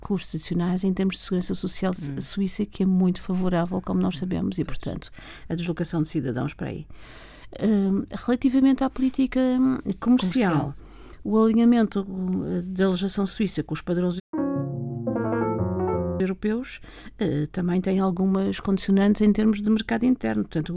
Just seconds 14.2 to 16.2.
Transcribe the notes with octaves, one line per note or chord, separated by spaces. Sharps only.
D#4
F3 C#4
C#3
A#2
A#2
A2 C4
A#3
A2 A3
A#3
F3 A4
F#2
F#3 F#4
A4
F2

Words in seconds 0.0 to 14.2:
custos adicionais em termos de segurança social hum. suíça que é muito favorável, como nós sabemos, e portanto a deslocação de cidadãos para aí. Uh, relativamente à política comercial, comercial o alinhamento eh, da legislação suíça com os padrões